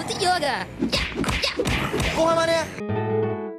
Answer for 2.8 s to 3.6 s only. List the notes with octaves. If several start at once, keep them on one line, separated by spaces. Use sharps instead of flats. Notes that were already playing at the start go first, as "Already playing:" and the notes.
Already playing: G#3
A2
F#4 A4
G#3
F#4 A4
E4